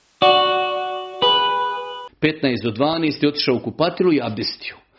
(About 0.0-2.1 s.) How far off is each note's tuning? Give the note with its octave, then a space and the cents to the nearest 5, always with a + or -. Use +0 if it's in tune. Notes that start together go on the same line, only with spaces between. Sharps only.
F#4 +0 D5 +0
G#4 -25 B4 +0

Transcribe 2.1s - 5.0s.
15 do 12 je otišao u kupatilu i abdestio.